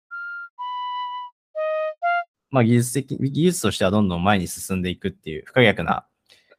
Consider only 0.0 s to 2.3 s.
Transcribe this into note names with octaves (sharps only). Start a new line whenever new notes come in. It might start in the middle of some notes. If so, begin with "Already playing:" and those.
F6
B5
D#5
F5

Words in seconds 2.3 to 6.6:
まあ技術的、技術としてはどんどん前に進んでいくっていう不可逆な